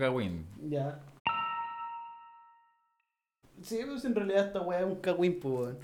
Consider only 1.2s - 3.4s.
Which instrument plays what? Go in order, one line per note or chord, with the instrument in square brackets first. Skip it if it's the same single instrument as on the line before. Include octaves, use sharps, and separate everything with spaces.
[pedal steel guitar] A#5 E6